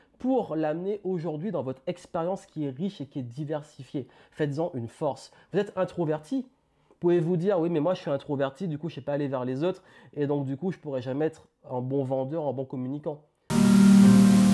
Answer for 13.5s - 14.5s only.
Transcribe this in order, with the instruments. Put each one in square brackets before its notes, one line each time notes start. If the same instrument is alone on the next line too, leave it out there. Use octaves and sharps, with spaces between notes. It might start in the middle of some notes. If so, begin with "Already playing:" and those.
Already playing: [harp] B2 D#3 G3 A#3 D#4
A#2 G3 C4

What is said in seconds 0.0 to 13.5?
pour l'amener aujourd'hui dans votre expérience qui est riche et qui est diversifiée. Faites-en une force. Vous êtes introverti. Pouvez-vous dire, oui, mais moi je suis introverti, du coup je ne sais pas aller vers les autres, et donc du coup je ne pourrais jamais être un bon vendeur, un bon communicant.